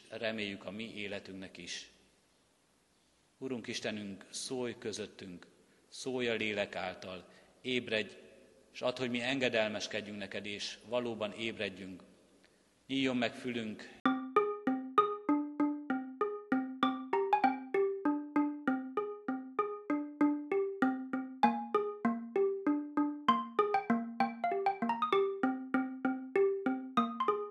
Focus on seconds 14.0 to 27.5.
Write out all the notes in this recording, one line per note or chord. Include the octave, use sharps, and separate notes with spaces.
C4 D6
G#4
C4
G#4 D#6
D4
D4
C4
G#4
C4
C4 D6
G4 A#5
G#5
C4 G5
G4
D4
D4
C4
G#4
C4
G#4
D4
D4
G4
C4
C4
A#3 G#5
G#4
A#3
G4
D4
D4
A#3 C6
G#4
G5
A#3
A#3 G5
F5
G4
G5
A#3
A#5
D#6
G4 D6
C4
C4
C4
G4
C4
A#3 D#6
C6
G#4